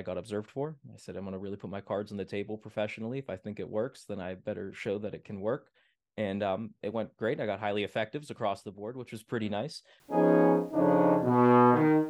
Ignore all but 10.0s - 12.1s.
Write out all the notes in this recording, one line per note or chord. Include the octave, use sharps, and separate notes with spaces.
F3 B3 C#4 D#4 G#4
F2 C#3 D4 D#4
B2
D#3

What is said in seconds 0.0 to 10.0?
got observed for. I said I'm going to really put my cards on the table professionally. If I think it works, then I better show that it can work. And um, it went great. I got highly effectives across the board, which was pretty nice.